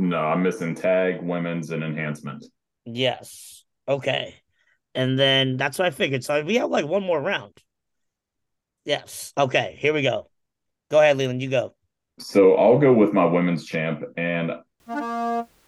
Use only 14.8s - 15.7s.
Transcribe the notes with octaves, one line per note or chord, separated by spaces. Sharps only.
A#3
D4
A#3